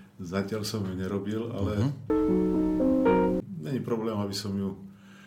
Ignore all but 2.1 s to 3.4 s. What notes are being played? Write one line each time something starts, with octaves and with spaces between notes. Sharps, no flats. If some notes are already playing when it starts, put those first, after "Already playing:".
Already playing: D#4 A4
F#3
D#4
C4
F#3 A#4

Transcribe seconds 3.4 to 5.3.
není problém, aby som ju e,